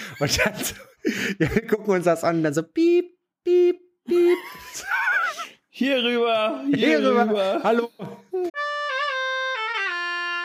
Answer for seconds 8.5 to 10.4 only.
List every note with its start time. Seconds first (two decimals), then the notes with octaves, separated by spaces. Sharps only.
8.56 D5
8.90 C5
9.00 D5
9.10 C5
9.56 A4
9.68 A#4
9.74 A4
9.78 G4
9.89 F4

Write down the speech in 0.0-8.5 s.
und dann so, ja, wir gucken uns das an und dann so, piep, piep, piep, Hier rüber, hier, hier rüber, rüber. hallo.